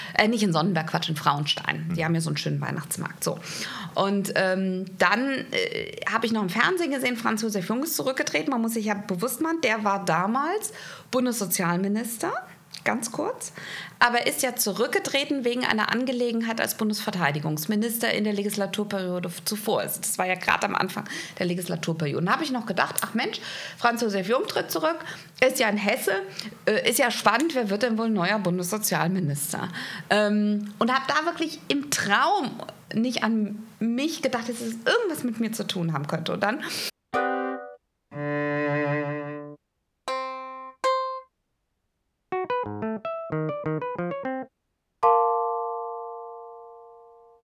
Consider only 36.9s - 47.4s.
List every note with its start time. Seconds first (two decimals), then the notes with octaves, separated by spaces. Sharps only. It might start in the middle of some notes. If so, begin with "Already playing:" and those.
37.14 C4 G4 B4 D5 F#5 D#6 F#6
38.16 D3
40.08 C4
40.84 C5
42.32 F#4
42.50 B4
42.66 G#2
42.82 A3
43.05 E5
43.32 D#3
43.49 D5
43.66 D#3
43.82 B4
43.98 F3
44.11 C#5
44.25 C4
45.03 A#4 F5 A5 C6 D6